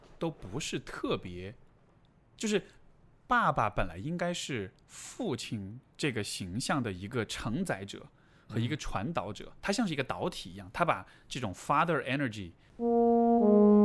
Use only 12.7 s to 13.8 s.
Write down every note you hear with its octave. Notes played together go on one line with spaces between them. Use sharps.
A#3
G#3